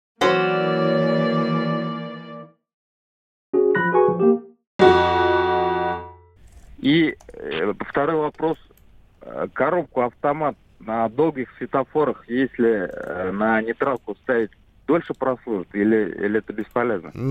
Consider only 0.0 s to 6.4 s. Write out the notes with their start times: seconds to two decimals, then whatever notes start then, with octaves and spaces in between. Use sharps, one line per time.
0.21 E3 F#3 A#3 C#4 C5 D5
3.54 C#4 F#4 G#4
3.75 F3 F4 B5 F#6 A#6
3.92 F#4 G#4 B4 G#5 C#6
4.08 F3
4.20 A#3 G4
4.79 F2 F#4